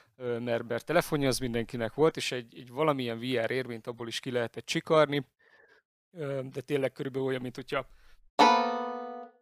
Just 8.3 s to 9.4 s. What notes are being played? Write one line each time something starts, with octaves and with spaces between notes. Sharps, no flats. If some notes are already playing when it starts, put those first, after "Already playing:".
A#3 B3 A4 B4 C5